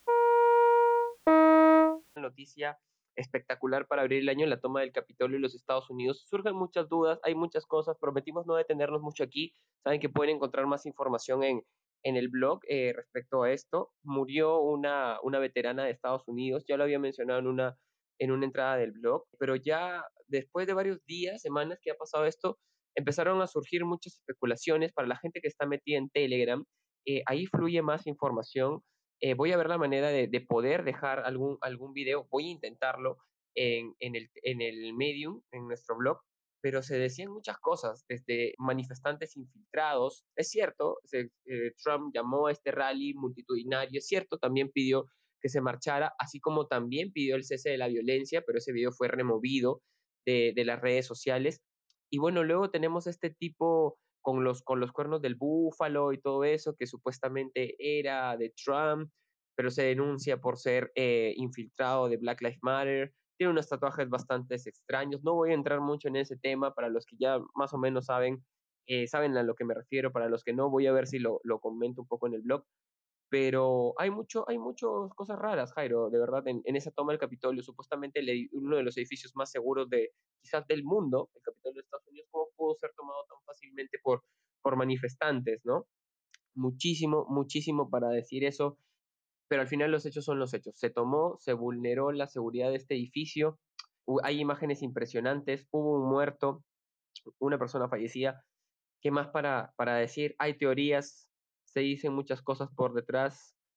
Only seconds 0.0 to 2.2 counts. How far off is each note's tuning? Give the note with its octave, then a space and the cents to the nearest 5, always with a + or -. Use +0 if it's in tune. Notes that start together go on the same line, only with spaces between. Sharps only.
A#4 +25
D#4 +35